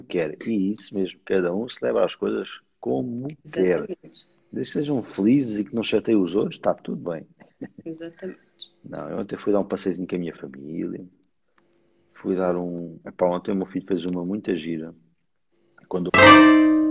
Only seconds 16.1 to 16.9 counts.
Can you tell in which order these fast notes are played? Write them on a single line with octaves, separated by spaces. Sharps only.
E5 C5 D#4 D5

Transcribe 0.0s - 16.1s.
quer. E isso mesmo, cada um celebra as coisas como Exatamente. quer. Desde que sejam felizes e que não chateiem os outros, está tudo bem. Exatamente. Não, eu ontem fui dar um passeiozinho com a minha família. Fui dar um. Epá, ontem o meu filho fez uma muita gira. Quando